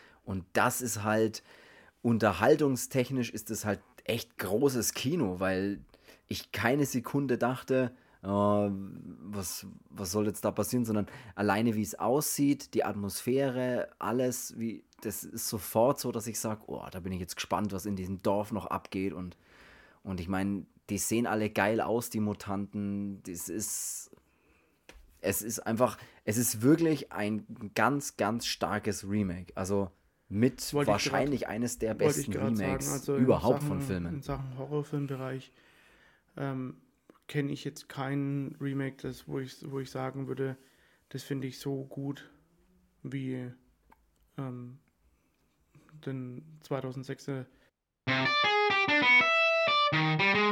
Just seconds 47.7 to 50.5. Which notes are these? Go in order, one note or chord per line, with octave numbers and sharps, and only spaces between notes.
C3
D5
G#4
G4
D4
B3
E5
D5
D#3
G3
G#3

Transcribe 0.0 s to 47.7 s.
Und das ist halt, unterhaltungstechnisch ist es halt echt großes Kino, weil ich keine Sekunde dachte, äh, was, was soll jetzt da passieren, sondern alleine wie es aussieht, die Atmosphäre, alles, wie, das ist sofort so, dass ich sage, oh, da bin ich jetzt gespannt, was in diesem Dorf noch abgeht. Und, und ich meine, die sehen alle geil aus, die Mutanten, das ist, es ist einfach, es ist wirklich ein ganz, ganz starkes Remake, also mit wollte wahrscheinlich grad, eines der besten Remakes sagen, also überhaupt Sachen, von Filmen. In Sachen Horrorfilmbereich ähm, kenne ich jetzt kein Remake, das, wo, ich, wo ich sagen würde, das finde ich so gut wie ähm, den 2006er